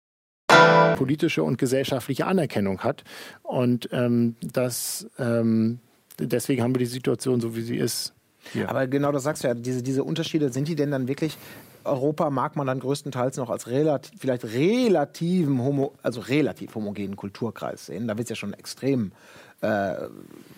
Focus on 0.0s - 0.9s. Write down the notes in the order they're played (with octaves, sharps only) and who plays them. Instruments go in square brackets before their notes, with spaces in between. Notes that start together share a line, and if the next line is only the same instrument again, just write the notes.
[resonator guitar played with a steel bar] E3 A3 [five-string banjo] G3 D4 B4 [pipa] C4 F5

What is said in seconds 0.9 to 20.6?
politische und gesellschaftliche Anerkennung hat. Und ähm, das, ähm, deswegen haben wir die Situation so, wie sie ist. Hier. Aber genau das sagst du ja, diese, diese Unterschiede, sind die denn dann wirklich Europa mag man dann größtenteils noch als relativ, vielleicht relativen, homo, also relativ homogenen Kulturkreis sehen. Da wird es ja schon extrem äh,